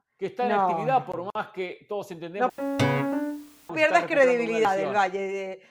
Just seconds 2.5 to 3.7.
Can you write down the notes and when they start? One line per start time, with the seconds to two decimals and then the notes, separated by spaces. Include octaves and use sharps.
2.58 C#4
2.79 C#3 B3
2.96 C#4
3.12 D4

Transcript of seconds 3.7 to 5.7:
No pierdas credibilidad del Valle.